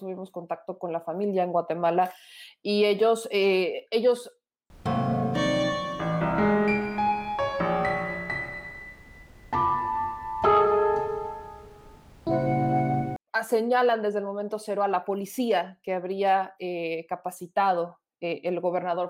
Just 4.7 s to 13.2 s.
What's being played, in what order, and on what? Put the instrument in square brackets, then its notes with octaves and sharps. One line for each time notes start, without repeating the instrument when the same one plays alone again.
[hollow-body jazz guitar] D#2 G#2 A3 [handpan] C3 D#3 F#3
[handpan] F3 C4 [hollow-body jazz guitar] D#4 [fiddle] D5 C#6
[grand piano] A1
C2
G#3
D7
G#5
C#5
A#1
B6
B6
[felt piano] A5 B5 D6
[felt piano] G#4 G#5 A5 [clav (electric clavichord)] A4 D#5
[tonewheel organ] A#2 C#3 G3 [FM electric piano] E4 C5 [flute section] F#5